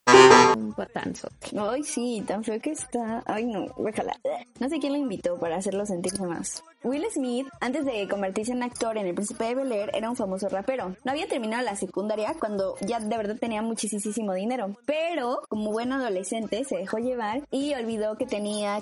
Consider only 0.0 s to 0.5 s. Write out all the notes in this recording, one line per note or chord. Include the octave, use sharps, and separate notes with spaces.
B2
C3 G4
B2 A4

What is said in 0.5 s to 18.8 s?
un patanzo. Ay, sí, tan feo que está. Ay, no, déjala. No sé quién lo invitó para hacerlo sentirse más. Will Smith, antes de convertirse en actor en El Príncipe de Bel Air, era un famoso rapero. No había terminado la secundaria cuando ya de verdad tenía muchísimo dinero. Pero, como buen adolescente, se dejó llevar y olvidó que tenía